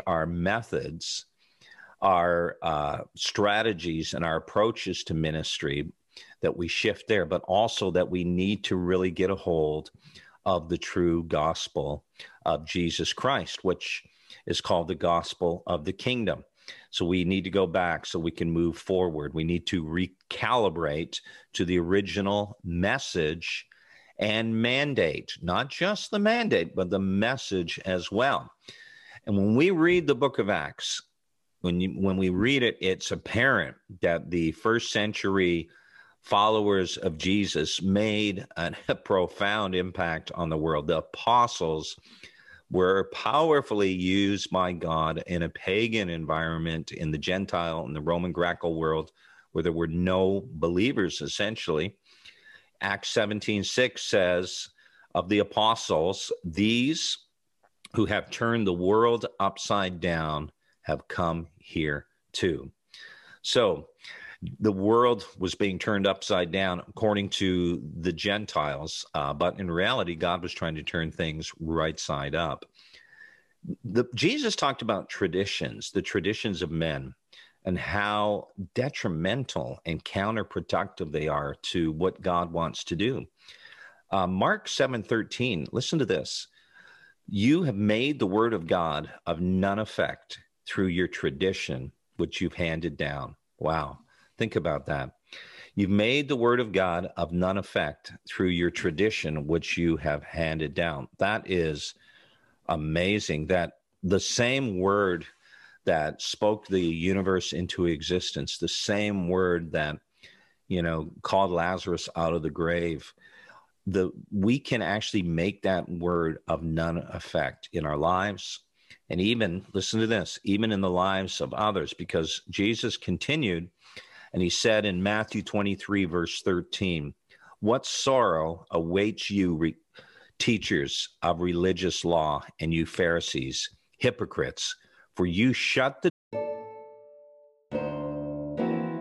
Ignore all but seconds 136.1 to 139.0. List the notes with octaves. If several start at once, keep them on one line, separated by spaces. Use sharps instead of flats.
A4 D5
D2 D4 D#4 C5
E3 F3 A#3 C4 E4 F#4